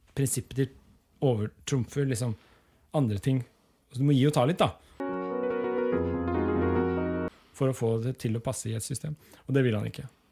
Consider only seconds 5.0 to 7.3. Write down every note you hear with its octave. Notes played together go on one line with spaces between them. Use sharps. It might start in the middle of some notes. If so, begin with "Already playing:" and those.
Already playing: C#4 F#4 A#4
F#3
B3
B4
B3 F#4 A#4
F#4 A#4
B3
F#4 A#4
F2 F4 G#4
F2
F4
G#3 D#4 F#4
F4 G#4
F2
F#4 A#4
F2 F#4 A#4
D#4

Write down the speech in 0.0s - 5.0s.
prinsippet ditt overtrumfer liksom andre ting. Så du må gi og ta litt, da,